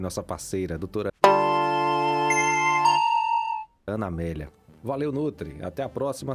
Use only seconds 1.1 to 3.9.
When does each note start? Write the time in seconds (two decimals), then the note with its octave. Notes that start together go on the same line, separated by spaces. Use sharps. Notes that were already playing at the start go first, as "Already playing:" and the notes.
1.24 D3 G3 F4 A5 C6
2.30 C7
2.85 A#5